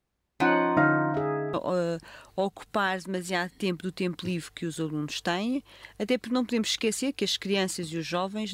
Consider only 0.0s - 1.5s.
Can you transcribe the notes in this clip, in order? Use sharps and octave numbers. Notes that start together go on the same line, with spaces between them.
F3 C#4 D#4 F#5
D3 D#4 F5
G#4 E5